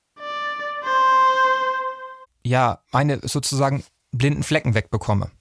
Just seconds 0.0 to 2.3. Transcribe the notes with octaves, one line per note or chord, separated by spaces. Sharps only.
D5
C5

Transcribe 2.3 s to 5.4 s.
ja meine sozusagen blinden Flecken wegbekomme.